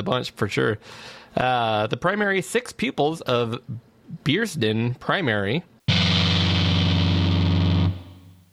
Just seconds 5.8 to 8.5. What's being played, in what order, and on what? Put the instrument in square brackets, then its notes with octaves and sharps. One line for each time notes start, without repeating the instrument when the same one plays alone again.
[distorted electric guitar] F#2 E3